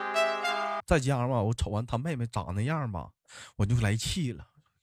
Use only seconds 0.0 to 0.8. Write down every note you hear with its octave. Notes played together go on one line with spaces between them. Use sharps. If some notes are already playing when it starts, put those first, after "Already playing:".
Already playing: G#3 C4 G4
E5
G#3 E4 G4 F5